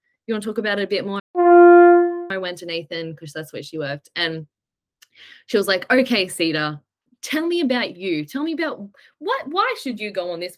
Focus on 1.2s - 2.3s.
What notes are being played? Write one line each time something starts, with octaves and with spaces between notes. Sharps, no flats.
F4